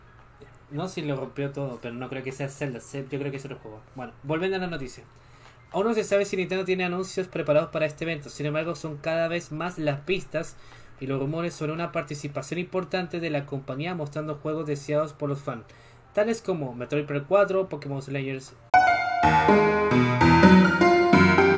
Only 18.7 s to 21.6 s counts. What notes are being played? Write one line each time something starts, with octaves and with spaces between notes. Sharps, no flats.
F#5
F5
D#2
G#3
B2
E2
F#3
F6
F4
F#2
G4